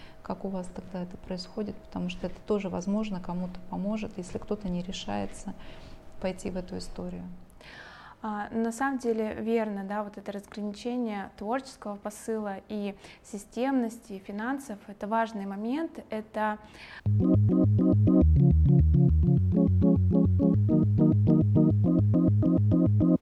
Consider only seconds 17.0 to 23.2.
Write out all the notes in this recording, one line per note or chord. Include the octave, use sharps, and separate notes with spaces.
G#2
F#3 C4 D#4
G#2
F#3 C4 D#4
G#2
F#3 C4 D#4
G#2
F#3 C4 D#4
D#2
C#3 F3
D#2
C#3 F3
D#2
C#3 F3
D#2
C#3 F3
F#2
F3 G#3 C#4
F#2
F3 G#3 C#4
F#2
F3 G#3 C#4
F#2
F3 G#3 C#4
G#2
D#3 F#3 A#3 D#4
G#2
D#3 F#3 A#3 D#4
G#2
D#3 F#3 A#3 D#4
G#2
D#3 F#3 A#3 D#4
G#2
F3 C4 D#4
G#2
F3 C4 D#4
G#2
F3 C4 D#4
G#2
F3 C4 D#4
G#2
F3 C4 D#4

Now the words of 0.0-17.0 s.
как у вас тогда это происходит, потому что это тоже, возможно, кому-то поможет, если кто-то не решается пойти в эту историю. А, на самом деле верно, да, вот это разграничение творческого посыла и системности, финансов, это важный момент, это